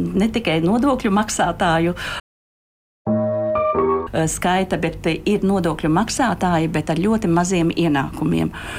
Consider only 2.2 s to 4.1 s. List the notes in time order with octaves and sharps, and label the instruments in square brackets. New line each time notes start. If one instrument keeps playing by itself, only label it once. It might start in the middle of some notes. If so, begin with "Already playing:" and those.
[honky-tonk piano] A2 [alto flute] D#5
[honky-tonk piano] D6
[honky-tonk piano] E2 C#6 [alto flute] G4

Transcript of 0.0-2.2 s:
ne tikai nodokļu maksātāju